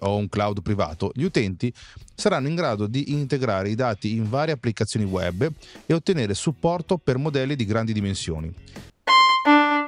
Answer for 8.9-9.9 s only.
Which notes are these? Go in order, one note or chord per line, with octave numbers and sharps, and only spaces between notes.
C6
D4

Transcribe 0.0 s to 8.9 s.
o un cloud privato, gli utenti saranno in grado di integrare i dati in varie applicazioni web e ottenere supporto per modelli di grandi dimensioni.